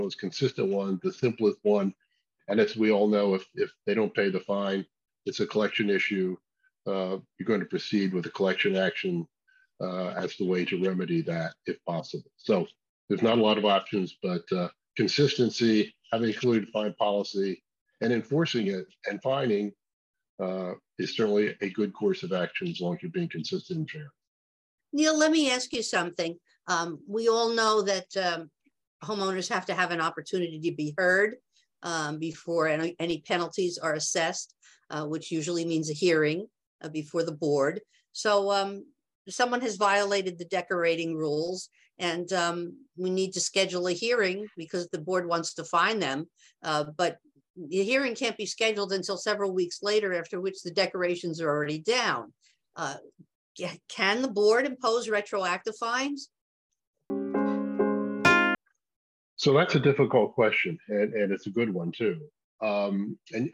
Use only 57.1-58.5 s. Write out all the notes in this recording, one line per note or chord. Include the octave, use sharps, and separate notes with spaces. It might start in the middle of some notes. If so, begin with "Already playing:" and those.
Already playing: G#3 C#4 G4
G#3 C#4 G#4 C5
G#3 C#4 G#4 C5
G#3 C4 D#4 F4 G#4